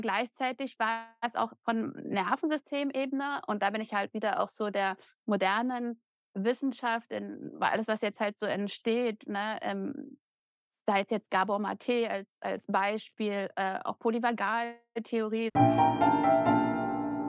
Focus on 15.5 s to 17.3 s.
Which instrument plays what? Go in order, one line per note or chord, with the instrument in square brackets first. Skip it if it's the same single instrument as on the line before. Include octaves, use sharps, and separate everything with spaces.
[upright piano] A#1 A#2 E5 G5
G5 A#5
F5 A5
E5 G5
A#1 A#2 F5 A5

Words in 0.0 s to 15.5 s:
gleichzeitig war es auch von Nervensystemebene und da bin ich halt wieder auch so der modernen Wissenschaft, in, alles, was jetzt halt so entsteht, ne, ähm, sei es jetzt Gabor Mate als, als Beispiel, äh, auch Polyvagaltheorie,